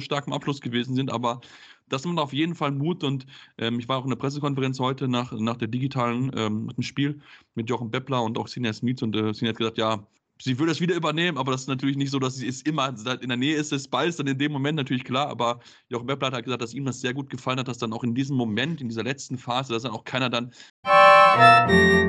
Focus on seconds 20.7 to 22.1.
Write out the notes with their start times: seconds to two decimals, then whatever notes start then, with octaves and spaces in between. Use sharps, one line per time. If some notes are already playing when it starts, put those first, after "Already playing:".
20.87 D5 G5 C6 C#6 E6
21.37 B2 A#4 F5 E6 A6
21.67 F2 F#3 A3 G4 A#6